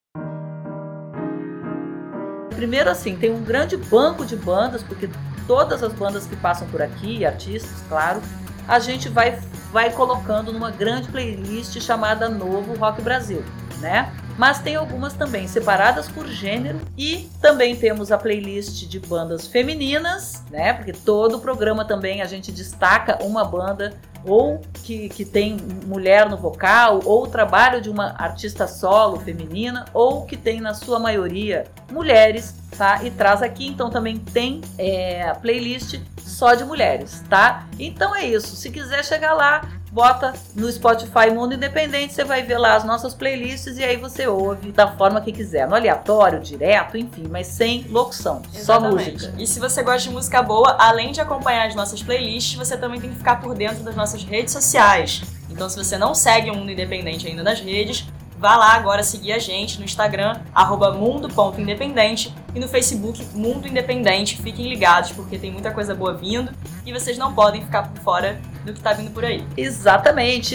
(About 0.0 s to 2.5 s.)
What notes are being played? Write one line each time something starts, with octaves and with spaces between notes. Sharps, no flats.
D#3 G3 A#3
D#3 G3 A#3
C#3 F3 A#3 D#4
C#3 F3 A#3 D#4
G3 A#3 D#4 G4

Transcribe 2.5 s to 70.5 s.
Primeiro assim, tem um grande banco de bandas, porque todas as bandas que passam por aqui, artistas, claro, a gente vai vai colocando numa grande playlist chamada Novo Rock Brasil, né? Mas tem algumas também separadas por gênero e também temos a playlist de bandas femininas, né? Porque todo programa também a gente destaca uma banda ou que, que tem mulher no vocal, ou o trabalho de uma artista solo feminina, ou que tem na sua maioria mulheres, tá? E traz aqui, então também tem é, playlist só de mulheres, tá? Então é isso. Se quiser chegar lá, bota no Spotify Mundo Independente, você vai ver lá as nossas playlists e aí você ouve da forma que quiser, no aleatório, direto, enfim, mas sem locução, Exatamente. só música. E se você gosta de música boa, além de acompanhar as nossas playlists, você também tem que ficar por dentro das nossas redes sociais. Então, se você não segue o Mundo Independente ainda nas redes, Vá lá agora seguir a gente no Instagram, mundo.independente e no Facebook Mundo Independente. Fiquem ligados porque tem muita coisa boa vindo e vocês não podem ficar por fora do que está vindo por aí. Exatamente.